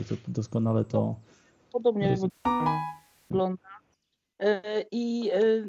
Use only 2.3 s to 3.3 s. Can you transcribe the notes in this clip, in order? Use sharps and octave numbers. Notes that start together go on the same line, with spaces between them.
B3 A#5 D6
D#3
G#5 B5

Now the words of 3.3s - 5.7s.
wygląda. E, I e,